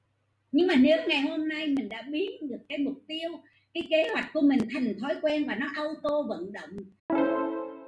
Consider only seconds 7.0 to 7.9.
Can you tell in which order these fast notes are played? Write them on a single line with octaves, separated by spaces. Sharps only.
E4 C#4 A4 C5